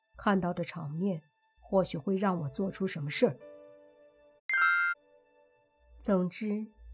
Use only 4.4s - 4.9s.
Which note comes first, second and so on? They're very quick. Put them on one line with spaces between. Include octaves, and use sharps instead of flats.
C7 G6 F6 E6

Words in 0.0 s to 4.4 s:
看到的场面或许会让我做出什么事儿？